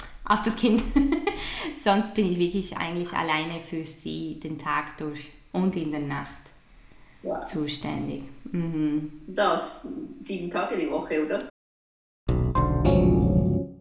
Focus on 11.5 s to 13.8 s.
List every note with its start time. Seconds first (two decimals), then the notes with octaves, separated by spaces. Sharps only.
12.29 D#1 B1
12.55 D#1 B1 D3 C5
12.85 G1 C#2 F3 F#3 C#4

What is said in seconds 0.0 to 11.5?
auf das Kind. sonst bin ich wirklich eigentlich alleine für sie den Tag durch und in der Nacht wow. zuständig. Mhm. Das sieben Tage die Woche, oder?